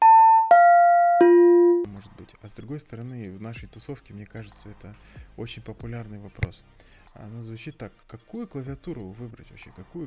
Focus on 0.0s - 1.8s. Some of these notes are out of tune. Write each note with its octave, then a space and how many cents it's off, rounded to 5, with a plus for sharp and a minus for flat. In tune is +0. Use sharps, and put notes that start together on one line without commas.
A5 +30
F5 -10
F4 -5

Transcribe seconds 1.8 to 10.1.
может быть. А с другой стороны, в нашей тусовке, мне кажется, это очень популярный вопрос. Она звучит так. Какую клавиатуру выбрать вообще? Какую